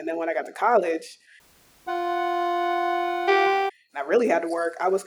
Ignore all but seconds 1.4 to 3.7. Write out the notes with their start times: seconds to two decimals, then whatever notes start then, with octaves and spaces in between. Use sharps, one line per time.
1.87 F4 F#5
3.28 G4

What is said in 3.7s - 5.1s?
and I really had to work, I was mm.